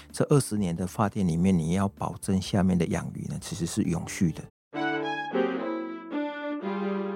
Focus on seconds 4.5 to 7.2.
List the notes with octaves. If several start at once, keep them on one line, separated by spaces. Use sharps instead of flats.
D3 E4 F#5
G#5
F#3 A#3 C4 G4 G#4
E4
D4
G3 F4 G#4